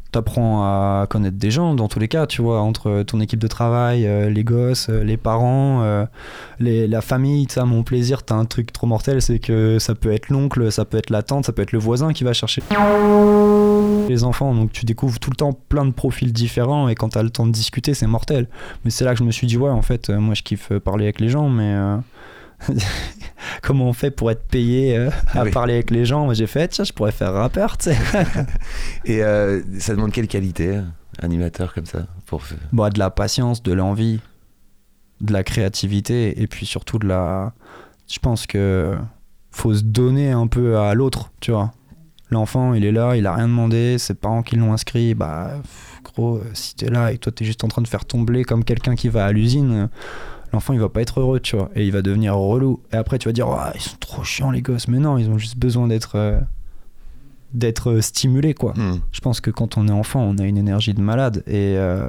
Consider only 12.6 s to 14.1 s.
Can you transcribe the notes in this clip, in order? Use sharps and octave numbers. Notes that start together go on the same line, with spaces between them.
G#3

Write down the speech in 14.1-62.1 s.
les enfants, donc tu découvres tout le temps plein de profils différents et quand t'as le temps de discuter, c'est mortel. Mais c'est là que je me suis dit, ouais, en fait, moi je kiffe parler avec les gens, mais. Comment on fait pour être payé euh, à Oui. parler avec les gens? Moi j'ai fait, tiens, je pourrais faire rappeur, tu sais. Et euh, ça demande quelle qualité, euh, animateur comme ça pour... Bon, de la patience, de l'envie, de la créativité et puis surtout de la. Je pense que faut se donner un peu à l'autre, tu vois. L'enfant, il est là, il a rien demandé, ses parents qui l'ont inscrit, bah, gros, si t'es là et toi t'es juste en train de faire ton blé comme quelqu'un qui va à l'usine, l'enfant il va pas être heureux, tu vois, et il va devenir relou. Et après tu vas dire, Ah, ils sont trop chiants les gosses, mais non, ils ont juste besoin d'être. euh, d'être euh, stimulés, quoi. Hmm. Je pense que quand on est enfant, on a une énergie de malade et euh,